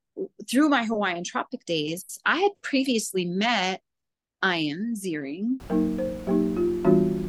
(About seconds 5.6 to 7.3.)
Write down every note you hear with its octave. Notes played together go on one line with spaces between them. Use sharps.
F#3 A#3 D#4 A#4
C5
F#3 A#3 D#4 G4
F4
E3 G3 B3 D4 F4 F#4